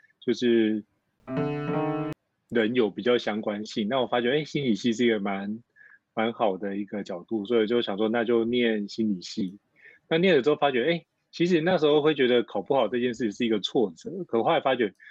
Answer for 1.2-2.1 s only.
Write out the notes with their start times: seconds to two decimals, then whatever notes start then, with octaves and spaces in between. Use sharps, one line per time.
1.27 C3
1.37 D3
1.68 D3
1.73 D#3